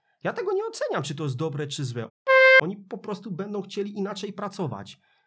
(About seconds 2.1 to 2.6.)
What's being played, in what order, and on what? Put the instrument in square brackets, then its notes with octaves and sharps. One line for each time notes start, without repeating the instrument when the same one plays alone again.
[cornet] C5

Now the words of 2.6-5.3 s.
Oni po prostu będą chcieli inaczej pracować.